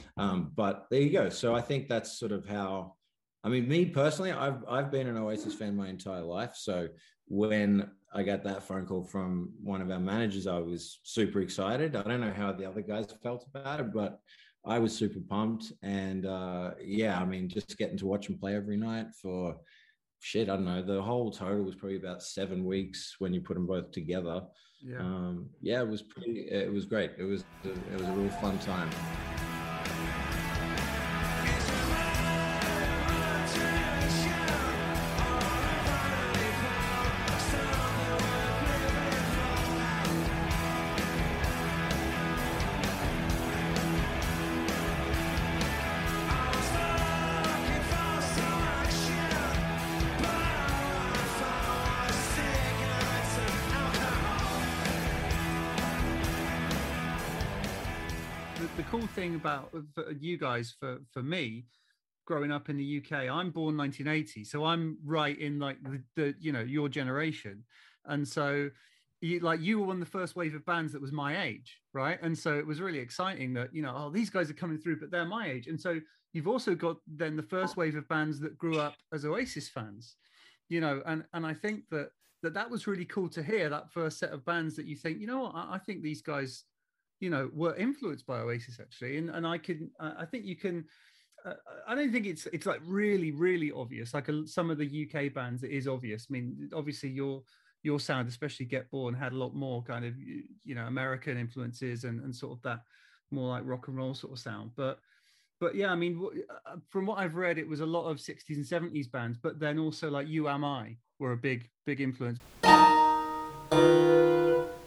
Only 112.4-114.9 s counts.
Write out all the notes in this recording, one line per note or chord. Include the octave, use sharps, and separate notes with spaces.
D#4 A#4 D#5 A5 A#5
D#3 F4 B4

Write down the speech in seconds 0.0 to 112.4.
Um, but there you go. So I think that's sort of how. I mean, me personally, I've I've been an Oasis fan my entire life. So when I got that phone call from one of our managers. I was super excited. I don't know how the other guys felt about it, but I was super pumped. And uh, yeah, I mean, just getting to watch them play every night for shit, I don't know. The whole total was probably about seven weeks when you put them both together. Yeah, um, yeah, it was pretty. It was great. It was it was a real fun time. About you guys for for me growing up in the UK. I'm born 1980, so I'm right in like the, the you know your generation, and so you, like you were one of the first wave of bands that was my age, right? And so it was really exciting that you know oh these guys are coming through, but they're my age, and so you've also got then the first wave of bands that grew up as Oasis fans, you know, and and I think that that that was really cool to hear that first set of bands that you think you know what I, I think these guys you know were influenced by Oasis actually, and and I can I think you can. Uh, I don't think it's it's like really really obvious. Like a, some of the UK bands, it is obvious. I mean, obviously your your sound, especially Get Born, had a lot more kind of you know American influences and and sort of that more like rock and roll sort of sound. But but yeah, I mean, uh, from what I've read, it was a lot of 60s and 70s bands, but then also like You Am I were a big big influence.